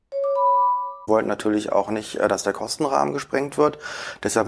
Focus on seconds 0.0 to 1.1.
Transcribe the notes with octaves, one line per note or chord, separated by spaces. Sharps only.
C#5
D6
B5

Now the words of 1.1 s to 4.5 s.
wollten natürlich auch nicht, äh, dass der Kostenrahmen gesprengt wird. Deshalb